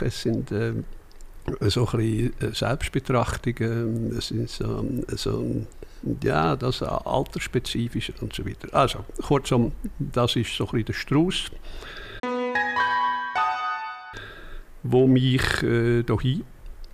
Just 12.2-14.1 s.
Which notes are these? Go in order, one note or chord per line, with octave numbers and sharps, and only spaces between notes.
B3
G#5 G#6 A#6
B5 C#6 G6
F#5 A5 D#6